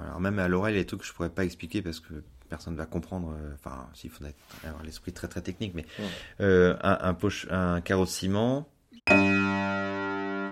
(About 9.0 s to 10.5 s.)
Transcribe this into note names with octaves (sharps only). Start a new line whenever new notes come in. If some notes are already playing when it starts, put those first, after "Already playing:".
G2 D#7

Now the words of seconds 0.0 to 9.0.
Alors même à l'oreille, il y a des trucs que je pourrais pas expliquer parce que personne va comprendre. euh, Enfin, s'il faudrait avoir l'esprit très très technique, mais Ouais. euh, un, un, poche, un carreau de ciment,